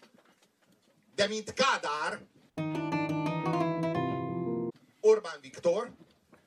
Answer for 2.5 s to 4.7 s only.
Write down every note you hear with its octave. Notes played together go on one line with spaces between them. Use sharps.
D#3 D#4
D4 E4
D#3 D4
D#3 D4
E3 D#4
E3 F#4
F4
E3 E4
E3 E4
C3 F4
C3
F3
A#3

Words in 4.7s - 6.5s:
Orbán Viktor